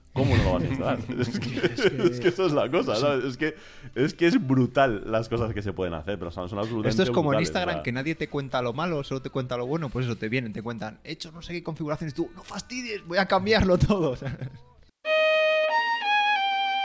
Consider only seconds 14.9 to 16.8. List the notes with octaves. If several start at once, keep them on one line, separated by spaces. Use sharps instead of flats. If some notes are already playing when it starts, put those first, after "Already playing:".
D#5
A#5
G#5
G5